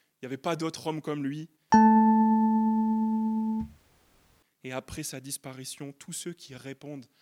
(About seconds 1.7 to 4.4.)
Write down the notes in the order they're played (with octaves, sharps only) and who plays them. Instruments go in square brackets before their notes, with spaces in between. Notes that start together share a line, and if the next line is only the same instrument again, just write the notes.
[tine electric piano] A3 A5